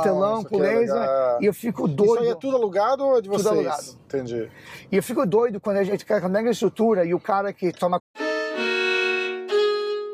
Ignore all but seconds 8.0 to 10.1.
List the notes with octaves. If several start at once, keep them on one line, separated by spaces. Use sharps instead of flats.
D#4 A4
A#3 F#4
G#4